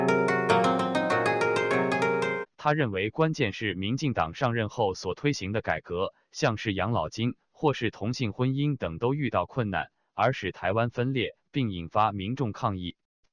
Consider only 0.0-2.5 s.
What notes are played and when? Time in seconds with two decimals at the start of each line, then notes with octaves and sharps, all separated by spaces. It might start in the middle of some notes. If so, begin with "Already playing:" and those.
Already playing: C3 F#3 G#4
0.08 A#4
0.28 F#4
0.49 A#2 F#3 A#3
0.64 C4
0.79 C4
0.95 D#4
1.10 A#2 F#3 F#4
1.26 G#4
1.41 A#4
1.56 C5
1.71 C3 F#3 C#5
1.92 G#4
2.02 A#4
2.22 C5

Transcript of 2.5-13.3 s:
他认为关键是民进党上任后所推行的改革，像是养老金或是同性婚姻等都遇到困难，而使台湾分裂，并引发民众抗议。